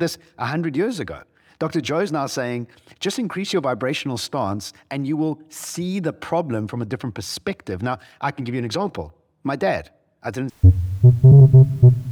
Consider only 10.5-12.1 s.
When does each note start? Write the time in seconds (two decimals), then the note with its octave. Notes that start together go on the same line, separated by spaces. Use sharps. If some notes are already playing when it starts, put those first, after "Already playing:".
10.63 F#2
11.03 B2
11.23 C3
11.31 C#3
11.40 C3
11.53 C3
11.82 B2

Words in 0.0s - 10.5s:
this 100 years ago. Dr. Joe is now saying, just increase your vibrational stance and you will see the problem from a different perspective. Now, I can give you an example. My dad, I didn't